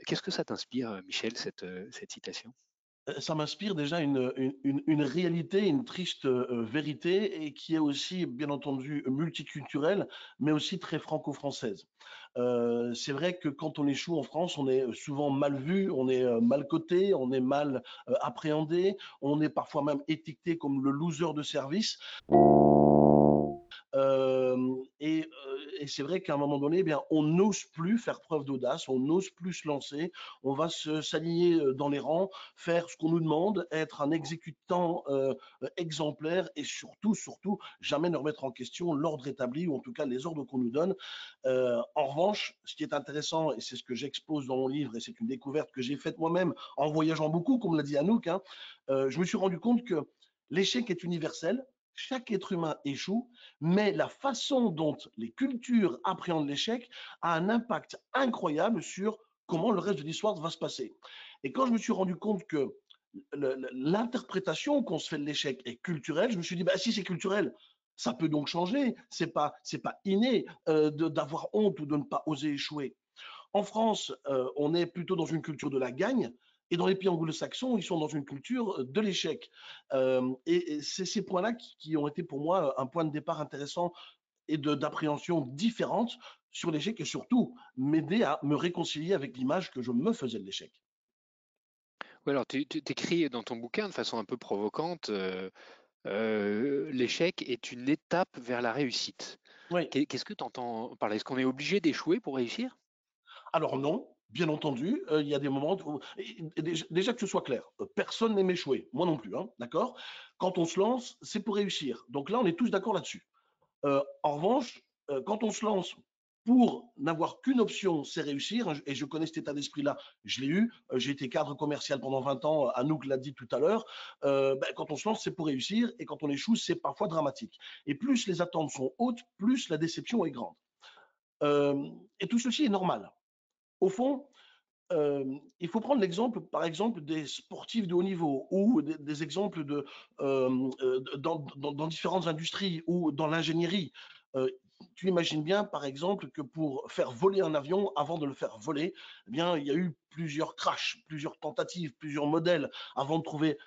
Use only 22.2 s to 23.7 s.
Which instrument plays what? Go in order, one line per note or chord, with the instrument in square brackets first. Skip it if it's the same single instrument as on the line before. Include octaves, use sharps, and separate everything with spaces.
[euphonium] D2 [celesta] F4 F5